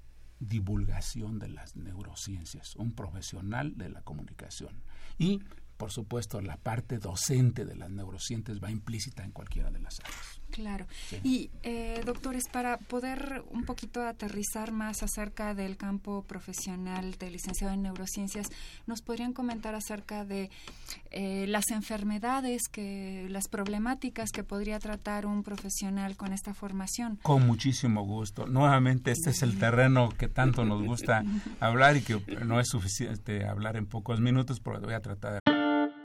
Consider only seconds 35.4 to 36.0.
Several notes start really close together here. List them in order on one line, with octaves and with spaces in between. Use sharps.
D4 A4 F5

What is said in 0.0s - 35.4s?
divulgación de las neurociencias, un profesional de la comunicación. Y por supuesto, la parte docente de las neurociencias va implícita en cualquiera de las áreas. Claro. Y, eh, doctores, para poder un poquito aterrizar más acerca del campo profesional de licenciado en neurociencias, ¿nos podrían comentar acerca de eh, las enfermedades, que las problemáticas que podría tratar un profesional con esta formación? Con muchísimo gusto. Nuevamente, este es el terreno que tanto nos gusta hablar y que no es suficiente hablar en pocos minutos, pero voy a tratar de